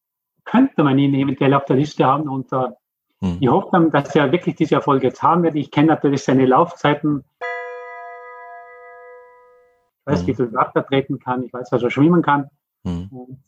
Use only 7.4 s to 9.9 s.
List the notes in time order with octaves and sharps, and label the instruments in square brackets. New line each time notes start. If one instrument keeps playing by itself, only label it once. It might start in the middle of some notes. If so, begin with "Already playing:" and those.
[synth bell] B4 F5 B5 D#6 G#6 B6